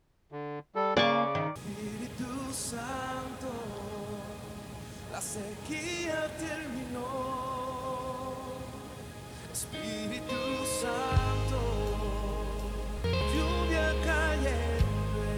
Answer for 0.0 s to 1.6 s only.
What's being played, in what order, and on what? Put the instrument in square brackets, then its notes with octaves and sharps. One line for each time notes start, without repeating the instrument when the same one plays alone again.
[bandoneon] D3
G3 A4
[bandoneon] C#3 [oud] A#3 G#4 A#4 [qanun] D5 C#6
[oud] D#3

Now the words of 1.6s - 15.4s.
Espíritu Santo, la sequía terminó. Espíritu Santo, lluvia cayendo